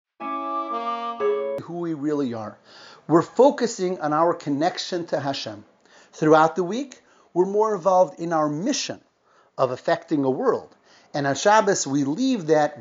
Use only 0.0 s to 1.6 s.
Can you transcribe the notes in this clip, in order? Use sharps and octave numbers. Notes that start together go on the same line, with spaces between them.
C#4 E4 E5 G#5 D6
A#3
A2 G#4 A4 C#5 B5